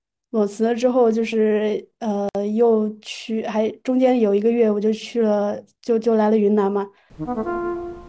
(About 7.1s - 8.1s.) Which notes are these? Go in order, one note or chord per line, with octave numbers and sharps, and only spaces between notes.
D#3
B3
A3
F4